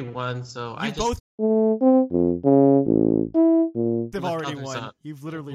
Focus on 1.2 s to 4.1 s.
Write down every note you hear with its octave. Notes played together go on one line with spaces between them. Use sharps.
A3
C4
F2
C#3
A1
E4
A#2